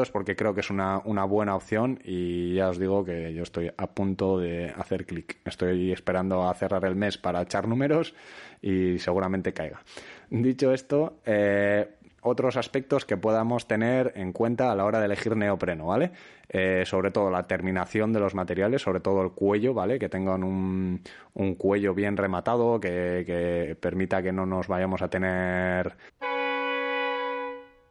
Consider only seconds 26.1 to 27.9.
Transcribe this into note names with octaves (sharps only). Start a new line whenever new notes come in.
C#4 B4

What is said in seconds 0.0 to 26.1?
es porque creo que es una, una buena opción y ya os digo que yo estoy a punto de hacer clic. Estoy esperando a cerrar el mes para echar números y seguramente caiga. Dicho esto, eh, otros aspectos que podamos tener en cuenta a la hora de elegir neopreno, ¿vale? Eh, sobre todo la terminación de los materiales, sobre todo el cuello, ¿vale? Que tengan un, un cuello bien rematado, que, que, permita que no nos vayamos a tener